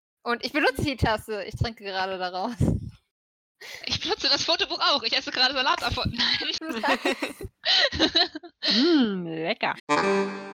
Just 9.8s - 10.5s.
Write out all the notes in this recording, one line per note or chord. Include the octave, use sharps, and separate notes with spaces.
D3
E2
G3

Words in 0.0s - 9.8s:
Und ich benutze die Tasse. Ich trinke gerade daraus. Ich benutze das Fotobuch auch. Ich esse gerade Salat davon. Nein. Mm, lecker.